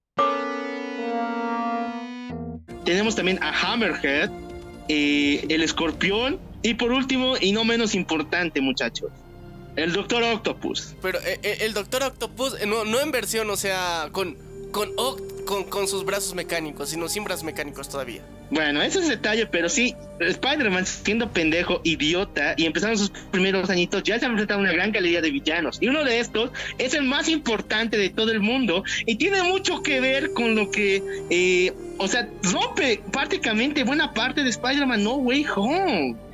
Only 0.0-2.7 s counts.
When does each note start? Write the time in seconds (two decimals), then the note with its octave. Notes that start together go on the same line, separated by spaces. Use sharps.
0.19 B3 C#4 A4 A#4 C#5 D6
0.97 A#3
2.30 E2 A#3